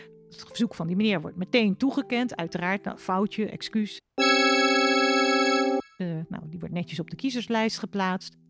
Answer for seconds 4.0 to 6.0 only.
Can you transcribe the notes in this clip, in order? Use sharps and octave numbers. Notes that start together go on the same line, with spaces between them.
C4 C#4 G4 E6 G#6 C#7